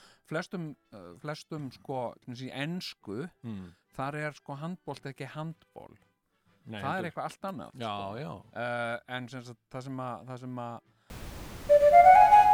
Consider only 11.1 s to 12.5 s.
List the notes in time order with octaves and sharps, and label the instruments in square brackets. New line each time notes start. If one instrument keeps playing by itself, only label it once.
[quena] D5
D5
F5
F#5
G#5
G#5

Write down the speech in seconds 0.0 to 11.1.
flestum, uh, flestum, sko, í ensku, mm. þar er, sko, handbólt ekki handból. Nei, það er eitthvað allt annað. Já, sko. já, Uh, en sem sagt, það sem að, það sem að